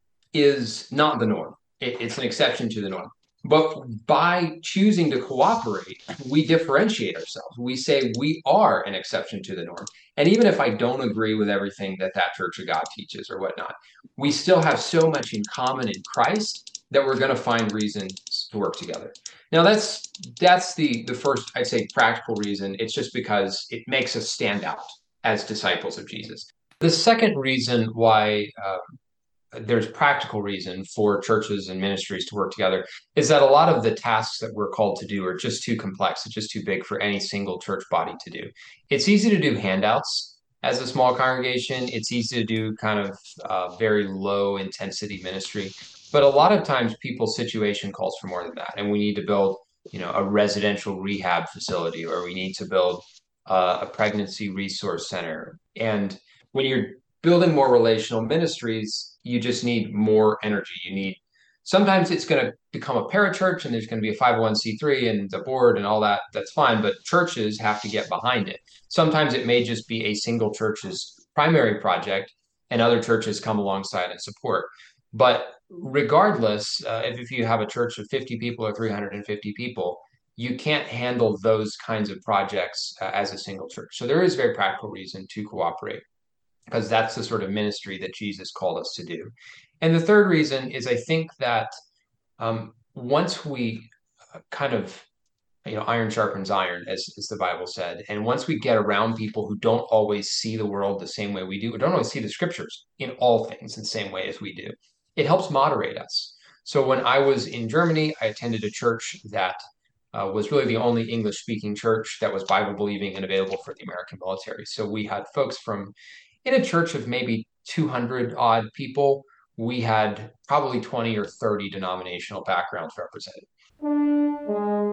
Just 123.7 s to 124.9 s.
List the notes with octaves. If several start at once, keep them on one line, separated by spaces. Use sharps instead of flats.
D4
G#3